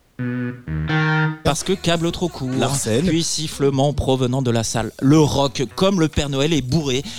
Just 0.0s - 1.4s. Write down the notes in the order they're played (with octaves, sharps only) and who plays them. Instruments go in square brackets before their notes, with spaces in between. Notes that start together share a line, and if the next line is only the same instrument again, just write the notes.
[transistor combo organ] B2
D#2
[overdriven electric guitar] D#3 [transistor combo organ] G5 A5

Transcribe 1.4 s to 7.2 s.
Parce que câble trop court. Larsen. Puis sifflement provenant de la salle. Le rock, comme le Père Noël, est bourré,